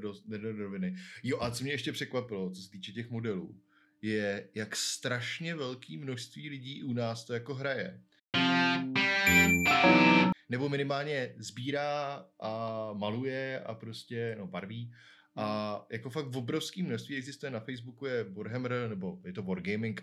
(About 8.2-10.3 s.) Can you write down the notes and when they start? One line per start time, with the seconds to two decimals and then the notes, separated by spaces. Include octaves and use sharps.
8.35 C3 F3
8.97 G3
9.27 F2 D7
9.67 C3 D4 F5 F#5 E6
9.84 E3 F#3 B3 D#4